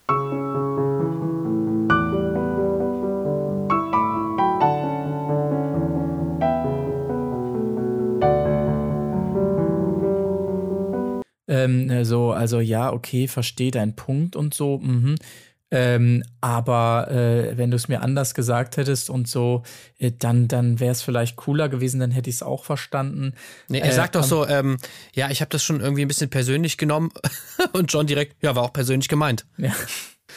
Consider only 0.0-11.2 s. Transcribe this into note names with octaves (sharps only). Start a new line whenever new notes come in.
C#3 C#6 E6
C#4
C#3
C#3
E3
E3
A2
A2
E2 D6 F#6
G3
B3
G3
B3
G3
D3
G2
E4 C#6 E6
A2 B5 D6
E4
F#3 G5 B5
D3 F#5 A5
C#4
D3
D3
C#4
E2
C#4
E2
B3 E5 G5
C#3
C#3
B3
B2
A3
B2
A3
D2 D5 F#5
D2
D2
D2
F#2
G3
E3
F#2
G3
F#2
F#2
G3
B3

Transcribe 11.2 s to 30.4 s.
Ähm, so, also ja, okay, verstehe deinen Punkt und so. Mhm. Ähm, aber äh, wenn du es mir anders gesagt hättest und so, äh, dann, dann wäre es vielleicht cooler gewesen, dann hätte ich es auch verstanden. Nee, er Äh, sagt doch so, ähm, ja, ich habe das schon irgendwie ein bisschen persönlich genommen und John direkt, ja, war auch persönlich gemeint. Ja,